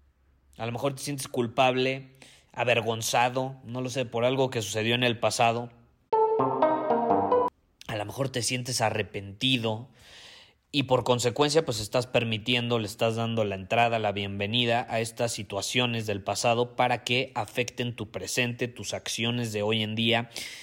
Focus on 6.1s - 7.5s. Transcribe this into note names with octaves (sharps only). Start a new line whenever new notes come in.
A4
C3
D#4
A#3
G2
B4